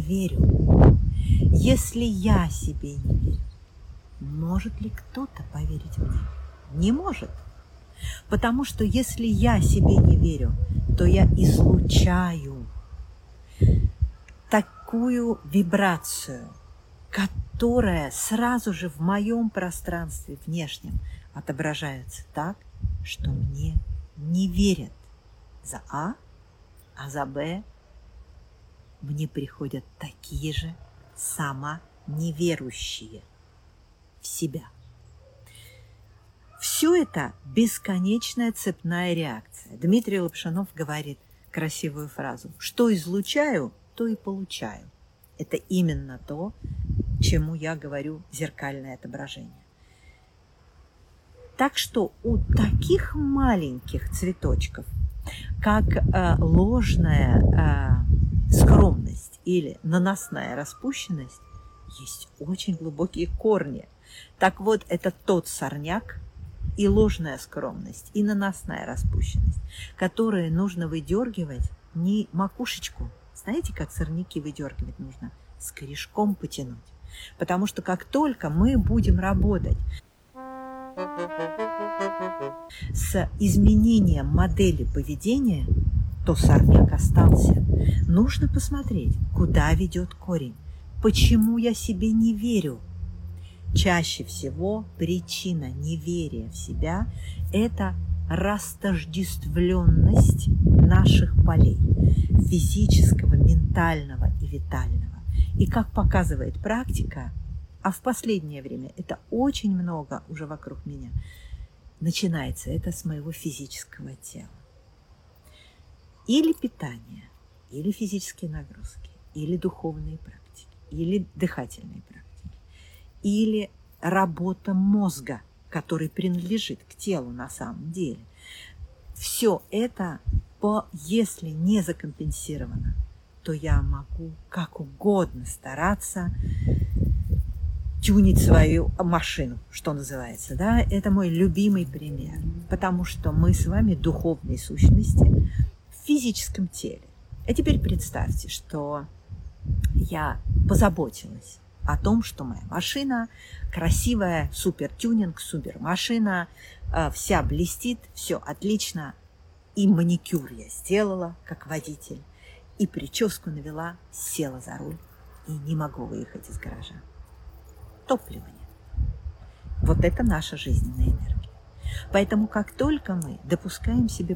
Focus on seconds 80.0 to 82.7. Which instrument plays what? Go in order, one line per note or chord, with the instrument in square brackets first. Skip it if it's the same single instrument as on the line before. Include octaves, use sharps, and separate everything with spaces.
[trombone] C4
[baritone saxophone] F#3 [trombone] D4
[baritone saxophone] F3
[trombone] D#4
[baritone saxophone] E3
[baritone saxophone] A3 [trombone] E4
[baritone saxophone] G#3
G3
F#3
C#3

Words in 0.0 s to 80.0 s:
верю. Если я себе не верю, может ли кто-то поверить мне? Не может. Потому что если я себе не верю, то я излучаю такую вибрацию, которая сразу же в моем пространстве внешнем отображается так, что мне не верят за А, а за Б мне приходят такие же сама неверующие в себя. Все это бесконечная цепная реакция. Дмитрий Лапшанов говорит, красивую фразу. Что излучаю, то и получаю. Это именно то, чему я говорю зеркальное отображение. Так что у таких маленьких цветочков, как э, ложная э, скромность или наносная распущенность, есть очень глубокие корни. Так вот, это тот сорняк и ложная скромность, и наносная распущенность, которые нужно выдергивать не макушечку. Знаете, как сорняки выдергивать нужно? С корешком потянуть. Потому что как только мы будем работать